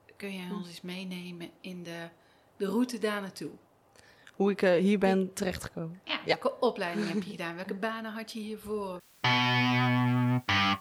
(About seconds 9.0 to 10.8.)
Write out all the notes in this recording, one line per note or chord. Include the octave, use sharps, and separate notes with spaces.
B2
G2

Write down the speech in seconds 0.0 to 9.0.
Kun jij ons eens meenemen in de, de route daar naartoe? Hoe ik eh, hier ben terechtgekomen. Ja, welke opleiding heb je gedaan? Welke banen had je hiervoor?